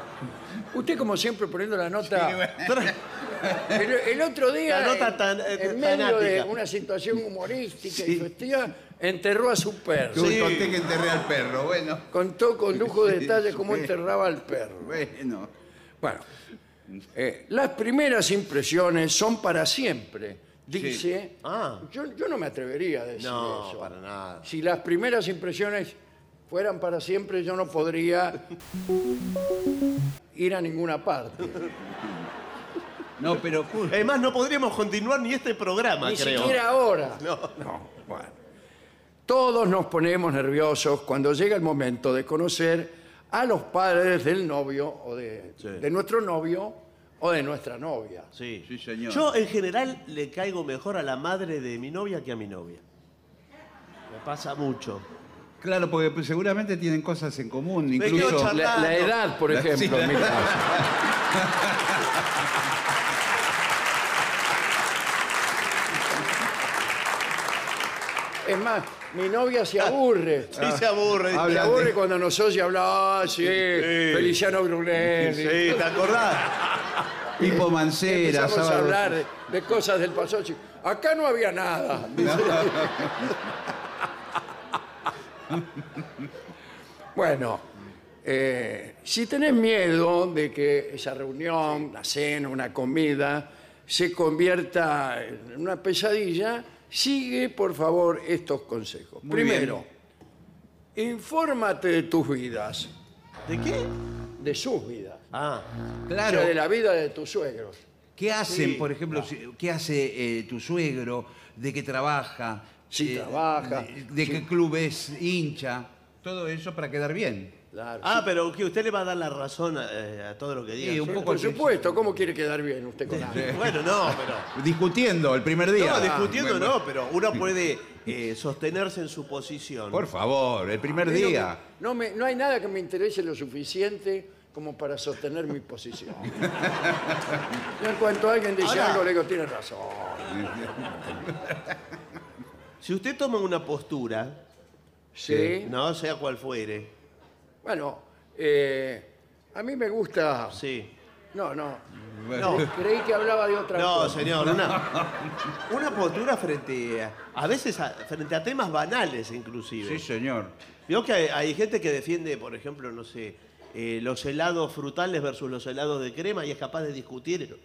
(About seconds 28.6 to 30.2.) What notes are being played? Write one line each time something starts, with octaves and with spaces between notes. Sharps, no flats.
F#3
F#4
B3
F#3
C#5
F#4
C#4
C#4
C#3